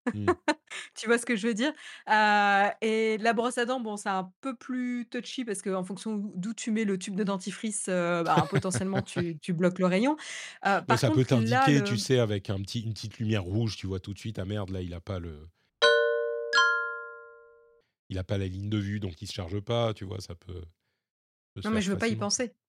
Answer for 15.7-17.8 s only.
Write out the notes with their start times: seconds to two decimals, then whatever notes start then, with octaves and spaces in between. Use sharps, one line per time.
15.82 A#4 D5 C6 F#6
16.53 C6 F6 G#6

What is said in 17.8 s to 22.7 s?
il a pas la ligne de vue, donc il se charge pas, tu vois, ça peut. non, mais je veux pas y penser.